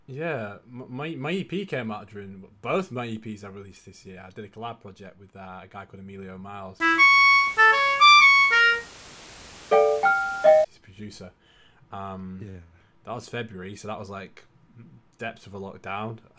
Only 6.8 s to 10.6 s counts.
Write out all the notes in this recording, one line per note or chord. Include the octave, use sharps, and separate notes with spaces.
E4
C#6
A4
C#5
D6
C#6
A#4
A4 D5 F5 G5
G5 F6
D#5 E5 G5